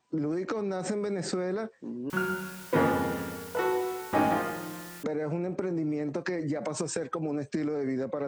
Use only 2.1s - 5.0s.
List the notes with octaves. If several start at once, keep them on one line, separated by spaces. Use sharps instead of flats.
F#3 F6
F2 G#2 C#3 F3 A#3 B3
F#4 A4 B4
A1 D#3 G#3 C#4 D#4 G5
F3 F4